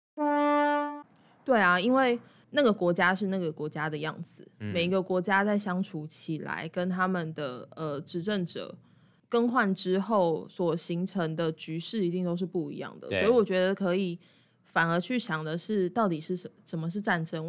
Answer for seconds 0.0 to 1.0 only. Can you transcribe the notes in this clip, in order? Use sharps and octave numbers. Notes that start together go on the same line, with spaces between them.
D4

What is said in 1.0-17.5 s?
对啊，因为那个国家是那个国家的样子，嗯、每一个国家在相处起来，跟他们的呃执政者更换之后所形成的局势一定都是不一样的，所以我觉得可以。反而去想的是，到底是什怎么是战争？